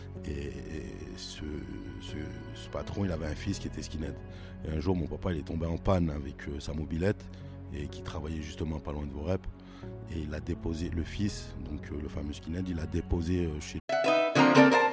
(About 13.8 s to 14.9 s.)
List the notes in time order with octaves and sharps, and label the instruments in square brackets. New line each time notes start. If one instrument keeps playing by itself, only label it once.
[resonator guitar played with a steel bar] E5 F#5
D#4 B4 E5
D3 F3 A#3 C4 A#5
A#3 C4 A4 A#4 C#5 D5
A#4 C5 F5 A5